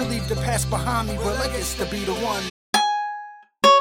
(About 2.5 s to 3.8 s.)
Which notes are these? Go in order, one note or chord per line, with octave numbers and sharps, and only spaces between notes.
G#5
C#5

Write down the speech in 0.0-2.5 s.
leave the past behind me, well, I guess to be the one,